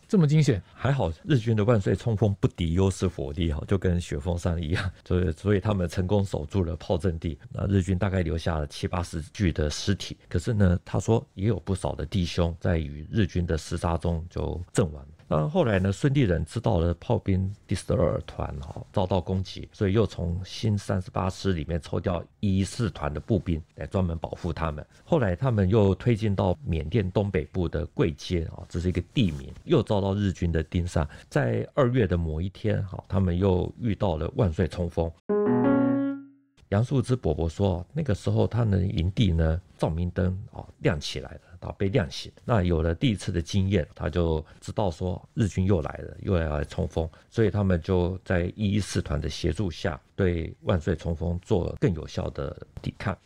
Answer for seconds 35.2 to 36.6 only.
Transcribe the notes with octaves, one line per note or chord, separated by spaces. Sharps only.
G#3
B2
C#4